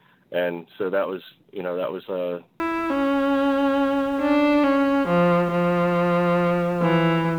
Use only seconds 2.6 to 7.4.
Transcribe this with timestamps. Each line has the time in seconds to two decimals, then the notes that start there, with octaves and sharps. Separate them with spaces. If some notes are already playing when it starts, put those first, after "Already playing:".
Already playing: E4
2.90 C#4
4.20 D4
4.63 C#4
5.07 F3
5.51 F3
6.81 E3